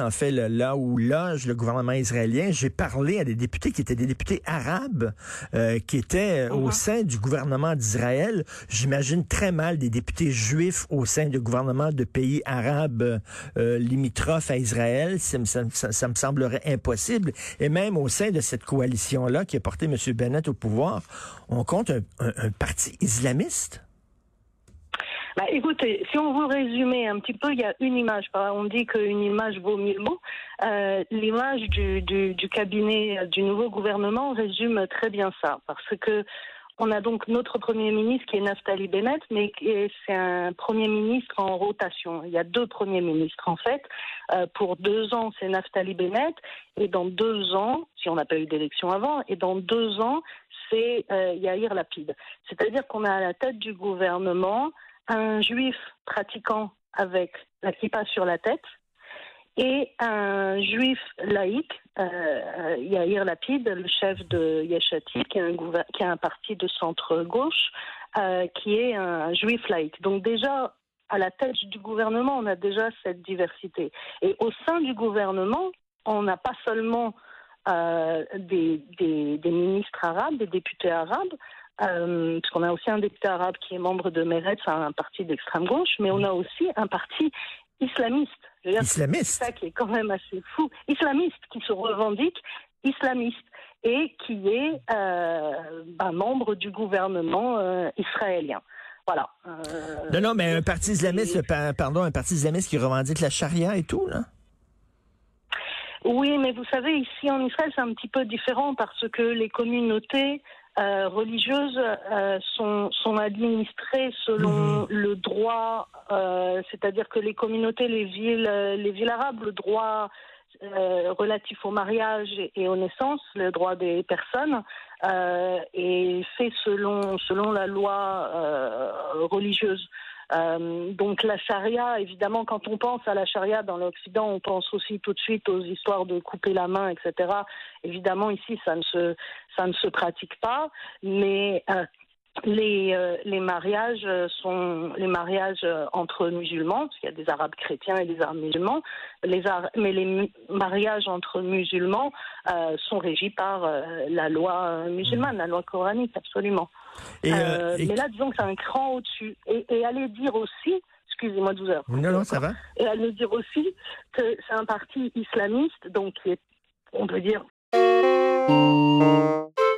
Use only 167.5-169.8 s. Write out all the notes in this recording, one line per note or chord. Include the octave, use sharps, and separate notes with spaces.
A#3 F#4
C4
D3 A#5
D#3
A4 C5